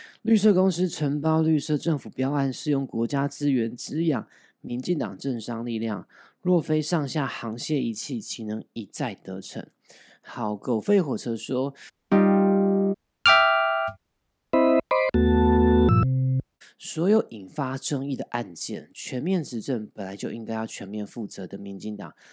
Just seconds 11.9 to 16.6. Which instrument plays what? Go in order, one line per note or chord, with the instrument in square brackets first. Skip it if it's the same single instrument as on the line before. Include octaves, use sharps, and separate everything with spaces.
[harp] G3 D#4 F4 G4
[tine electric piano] E5 G5 D6 F6
[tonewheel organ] C4 E4 C5 D#5 E5 B5
C5 D#5 B5 C6 D6
D#2 A3 B3 F#4 A5
G2 A#2 F3 E6
C3